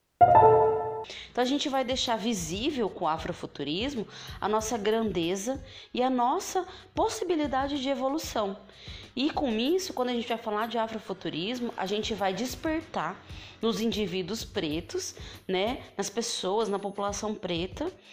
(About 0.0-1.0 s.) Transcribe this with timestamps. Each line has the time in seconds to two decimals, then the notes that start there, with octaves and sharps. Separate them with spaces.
0.21 F5
0.28 D#5
0.35 A5
0.42 A4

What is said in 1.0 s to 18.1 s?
Então a gente vai deixar visível com o afrofuturismo a nossa grandeza e a nossa possibilidade de evolução. E com isso, quando a gente vai falar de afrofuturismo, a gente vai despertar nos indivíduos pretos, né, nas pessoas, na população preta,